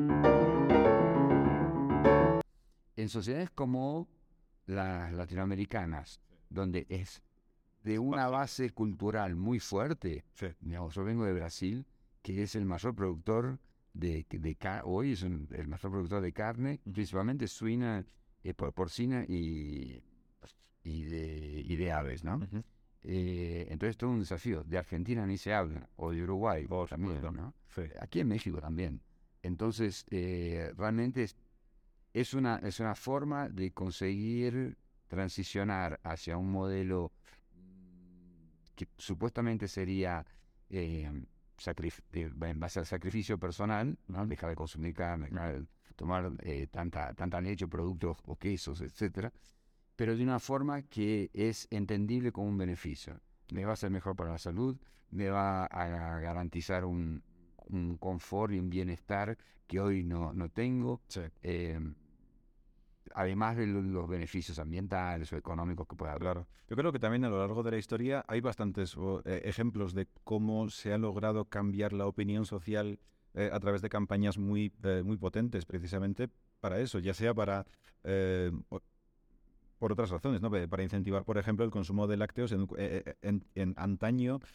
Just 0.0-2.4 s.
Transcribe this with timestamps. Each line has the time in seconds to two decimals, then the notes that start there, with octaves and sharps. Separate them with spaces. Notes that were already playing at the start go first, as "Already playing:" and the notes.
Already playing: D3
0.09 D2
0.24 C#2 A#4 D5
0.40 E3
0.54 C#3
0.69 C#2 A#4
0.85 C#2 A4 C#5
0.99 E3
1.14 C#3
1.30 C#2
1.45 D2
1.60 E3
1.75 C#3
1.90 D2
2.04 D2 A4 C#5
2.20 E3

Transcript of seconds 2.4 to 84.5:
En sociedades como las latinoamericanas, donde es de una base cultural muy fuerte, Sí. digamos, yo vengo de Brasil, que es el mayor productor de, de hoy es un- el mayor productor de carne, principalmente suina, eh, por- porcina y, y, de, y de aves, ¿no? Eh, entonces todo un desafío. De Argentina ni se habla, o de Uruguay Por también. ¿no? Sí. Aquí en México también. Entonces, eh, realmente es, es una, es una forma de conseguir transicionar hacia un modelo que supuestamente sería eh, en base al sacrificio personal, ¿no? dejar de consumir carne, de tomar eh, tanta, tanta leche, productos o quesos, etcétera, pero de una forma que es entendible como un beneficio. Me va a ser mejor para la salud, me va a garantizar un, un confort y un bienestar que hoy no, no tengo, Sí. eh, además de lo- los beneficios ambientales o económicos que pueda haber. Claro. Yo creo que también a lo largo de la historia hay bastantes eh, ejemplos de cómo se ha logrado cambiar la opinión social eh, a través de campañas muy, eh, muy potentes, precisamente para eso, ya sea para eh, por otras razones, ¿no? Para incentivar, por ejemplo, el consumo de lácteos en, antaño,